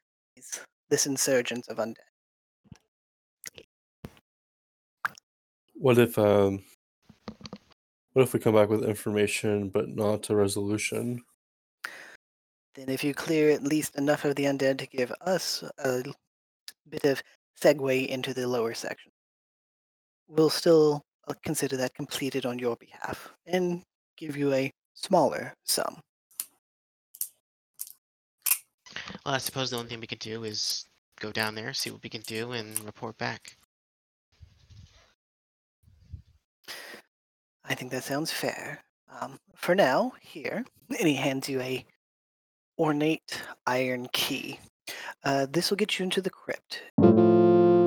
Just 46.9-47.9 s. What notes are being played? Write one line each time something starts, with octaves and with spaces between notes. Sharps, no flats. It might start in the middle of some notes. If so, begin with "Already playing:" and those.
G2
A2 F3
F3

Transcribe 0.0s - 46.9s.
these, this insurgence of undead. What if um what if we come back with information but not a resolution? Then, if you clear at least enough of the undead to give us a bit of segue into the lower section, we'll still uh, consider that completed on your behalf and give you a smaller sum. Well, I suppose the only thing we can do is go down there, see what we can do, and report back. I think that sounds fair. Um, for now, here, and he hands you a ornate iron key. Uh, this will get you into the crypt.